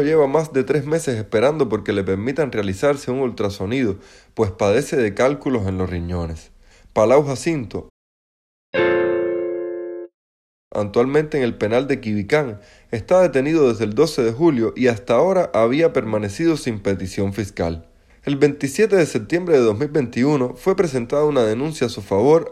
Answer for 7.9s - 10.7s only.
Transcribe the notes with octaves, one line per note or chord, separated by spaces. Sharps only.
F4 A4 A#4 C5 C#5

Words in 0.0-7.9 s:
lleva más de tres meses esperando porque le permitan realizarse un ultrasonido, pues padece de cálculos en los riñones. Palau Jacinto,